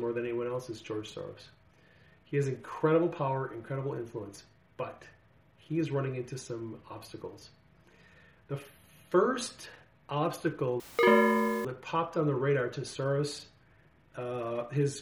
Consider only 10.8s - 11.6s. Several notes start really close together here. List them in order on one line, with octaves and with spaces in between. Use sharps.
A#4 F#4 A3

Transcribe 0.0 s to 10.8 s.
more than anyone else, it's George Soros. He has incredible power, incredible influence, but he is running into some obstacles. The first obstacle